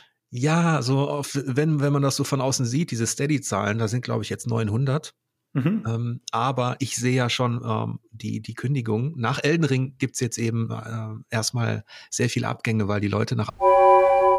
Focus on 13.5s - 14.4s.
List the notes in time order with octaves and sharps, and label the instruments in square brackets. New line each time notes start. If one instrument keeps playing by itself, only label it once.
[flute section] F#4 C#5 G5 B5